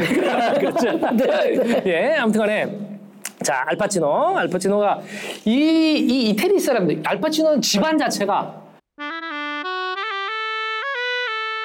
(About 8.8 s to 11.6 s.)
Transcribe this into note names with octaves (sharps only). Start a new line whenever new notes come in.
D4
E4
E4
D4
F#4
G4
A4
G4
A4
C#5
B4
A4